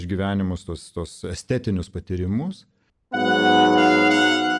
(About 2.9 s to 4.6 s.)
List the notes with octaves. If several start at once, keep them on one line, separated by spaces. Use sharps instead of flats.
G#2 F#3 B3 F#5
F5
F#5